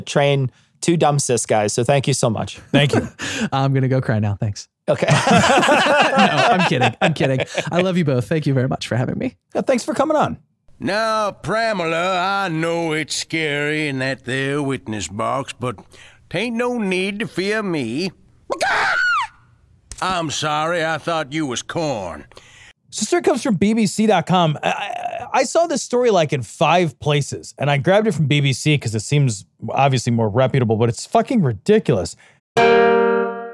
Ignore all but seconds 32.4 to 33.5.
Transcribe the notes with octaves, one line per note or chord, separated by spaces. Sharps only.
G3 A#3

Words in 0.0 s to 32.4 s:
train two dumb cis guys. So thank you so much. Thank you. I'm gonna go cry now. Thanks. Okay. no, I'm kidding. I'm kidding. I love you both. Thank you very much for having me. Yeah, thanks for coming on. Now, Pramila, I know it's scary in that there witness box, but tain't no need to fear me. I'm sorry, I thought you was corn. So story comes from BBC.com. I, I, I saw this story like in five places, and I grabbed it from BBC because it seems obviously more reputable, but it's fucking ridiculous.